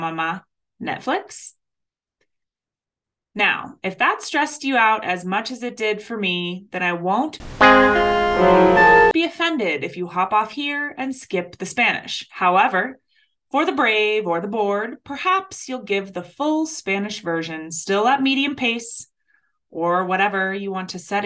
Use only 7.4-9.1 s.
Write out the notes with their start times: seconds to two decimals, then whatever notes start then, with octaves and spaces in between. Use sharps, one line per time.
7.61 G#3 C4 G#4
7.95 F4
8.36 F3 F#3 E4
8.77 G#4 A#4 A5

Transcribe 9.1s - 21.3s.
be offended if you hop off here and skip the Spanish. However, for the brave or the bored, perhaps you'll give the full Spanish version still at medium pace or whatever you want to set